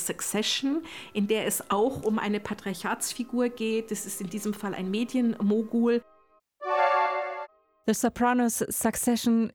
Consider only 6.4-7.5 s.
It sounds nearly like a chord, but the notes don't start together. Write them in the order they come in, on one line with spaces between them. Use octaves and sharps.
D5 F#4 A5 C#5 F5